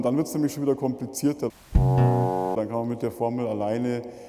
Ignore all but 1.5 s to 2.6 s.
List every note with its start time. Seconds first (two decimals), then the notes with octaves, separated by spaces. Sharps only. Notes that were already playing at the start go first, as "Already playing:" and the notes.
1.75 F#2 C3
1.97 B2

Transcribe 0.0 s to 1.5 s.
Und dann wird es nämlich schon wieder komplizierter.